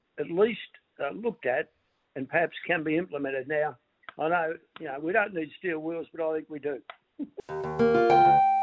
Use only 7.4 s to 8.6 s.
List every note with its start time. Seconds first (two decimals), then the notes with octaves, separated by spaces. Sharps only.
7.49 D#2
7.64 D#2
7.79 A#3
7.94 F4
8.09 D2 G5
8.25 D2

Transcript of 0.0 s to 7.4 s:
at least uh, looked at and perhaps can be implemented. Now, I know you know we don't need steel wheels, but I think we do.